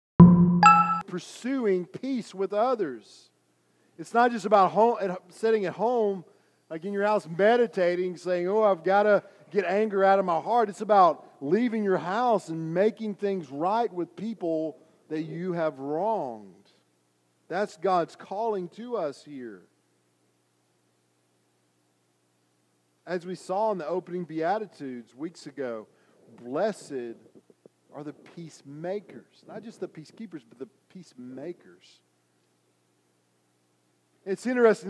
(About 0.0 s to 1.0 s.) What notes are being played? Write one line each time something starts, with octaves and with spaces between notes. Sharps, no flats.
F3
G#5 E6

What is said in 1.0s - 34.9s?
pursuing peace with others. It's not just about home, sitting at home, like in your house, meditating, saying, Oh, I've got to get anger out of my heart. It's about leaving your house and making things right with people that you have wronged. That's God's calling to us here. As we saw in the opening Beatitudes weeks ago, blessed are the peacemakers. Not just the peacekeepers, but the peacemakers. It's interesting